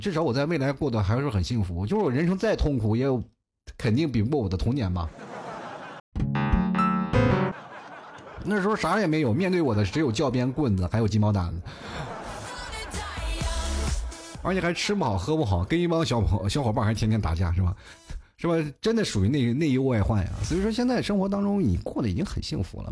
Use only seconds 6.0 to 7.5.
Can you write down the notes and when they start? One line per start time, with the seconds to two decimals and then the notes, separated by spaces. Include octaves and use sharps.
6.16 C#3 G#3
6.35 D#2
6.52 F#3 A3
6.74 D#2 E6
7.13 A1 C#3 B3 C5
7.30 G2 C#3 F#3 G3